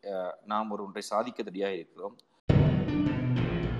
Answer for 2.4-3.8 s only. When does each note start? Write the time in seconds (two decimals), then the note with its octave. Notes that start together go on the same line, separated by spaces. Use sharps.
2.49 F2 D3 G#3 B3
2.66 F#3
2.88 D4
3.06 B2
3.36 E1 A1 A2 F3
3.63 A#1